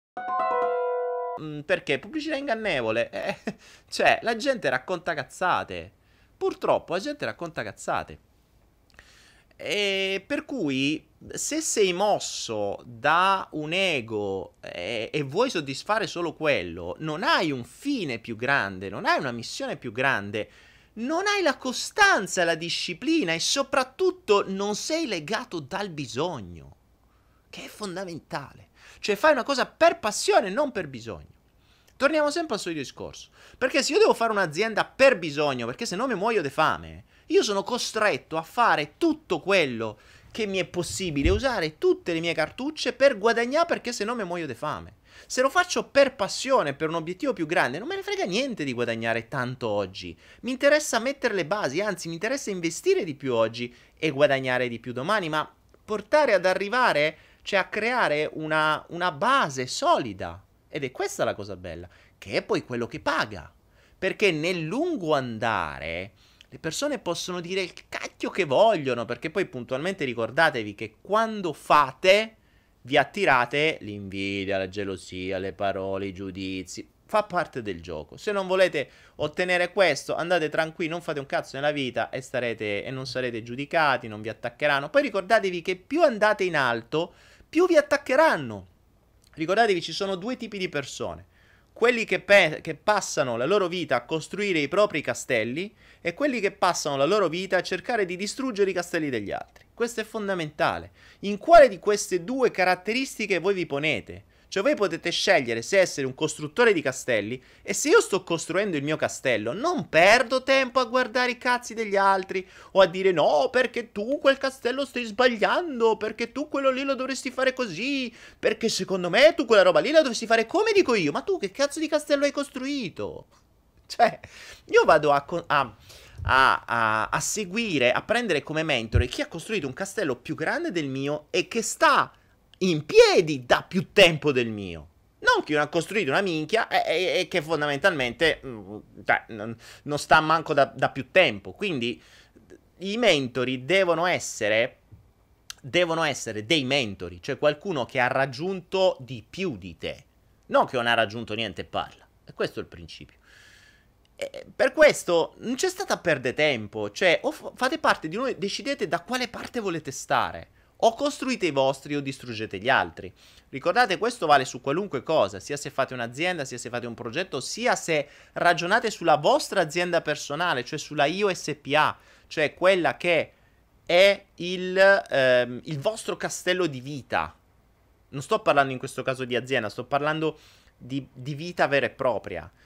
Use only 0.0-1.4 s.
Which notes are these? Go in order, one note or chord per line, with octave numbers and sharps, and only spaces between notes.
F#5
C6
E5
B4
F5